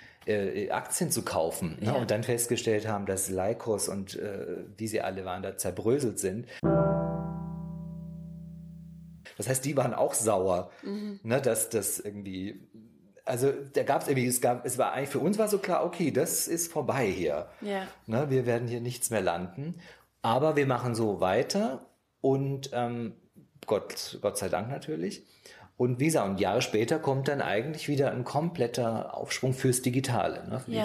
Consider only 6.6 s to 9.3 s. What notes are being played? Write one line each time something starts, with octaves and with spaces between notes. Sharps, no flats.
D2 E3 G3